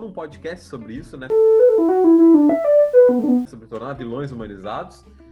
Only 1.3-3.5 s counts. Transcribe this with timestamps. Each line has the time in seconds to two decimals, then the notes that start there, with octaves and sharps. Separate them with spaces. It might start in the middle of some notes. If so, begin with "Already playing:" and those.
Already playing: A4
1.59 B4
1.69 A4
1.78 E4
1.89 F#4
2.04 E4
2.18 E4
2.34 D4
2.49 E5
2.64 D5
2.93 B4
3.09 B3
3.19 A3
3.24 D4
3.28 B3